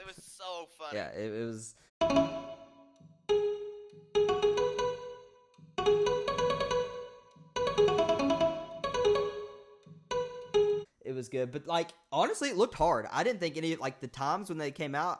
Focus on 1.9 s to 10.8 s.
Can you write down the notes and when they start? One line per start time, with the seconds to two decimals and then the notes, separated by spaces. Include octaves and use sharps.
2.01 E4
2.10 C#4
2.16 E4
3.29 G#4
4.15 G#4
4.29 F#4
4.43 G#4
4.58 B4
4.79 B4
5.78 F#4
5.86 G#4
6.07 B4
6.28 C#5
6.39 B4
6.50 C#5
6.61 C#5
6.71 B4
7.56 B4
7.67 C#5
7.78 G#4
7.88 F#4
7.99 E4
8.09 E4
8.19 C#4
8.30 E4
8.41 E4
8.84 C#5
8.94 B4
9.05 G#4
9.15 C#5
10.11 B4
10.54 G#4